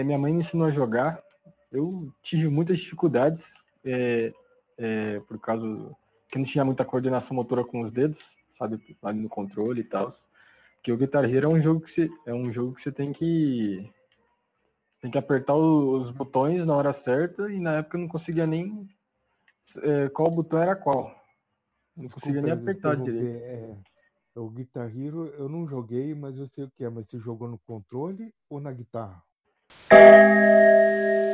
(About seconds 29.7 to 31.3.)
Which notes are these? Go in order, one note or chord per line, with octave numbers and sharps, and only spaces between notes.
G#3 G4 D#5 E5 G#6 A#6